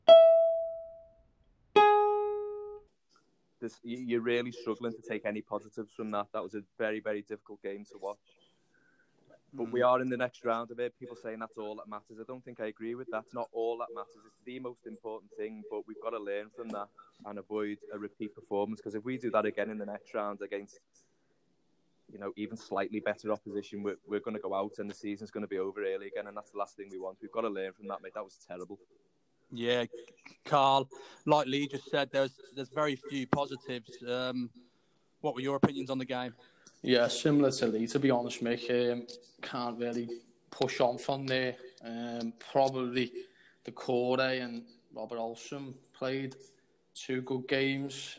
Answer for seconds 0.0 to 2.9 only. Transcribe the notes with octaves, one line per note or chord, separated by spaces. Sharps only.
E5
G#4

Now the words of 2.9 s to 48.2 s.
this, you're really struggling to take any positives from that. That was a very, very difficult game to watch. But we are in the next round of it. People saying that's all that matters. I don't think I agree with that. It's not all that matters. It's the most important thing. But we've got to learn from that and avoid a repeat performance. Because if we do that again in the next round against you know, even slightly better opposition, we're, we're going to go out and the season's going to be over early again, and that's the last thing we want. We've got to learn from that, mate. That was terrible. Yeah, Carl, like Lee just said, there's there's very few positives. Um, what were your opinions on the game? Yeah, similar to Lee, to be honest, Mick. Um, can't really push on from there. Um, probably the Corey and Robin Olsen played two good games.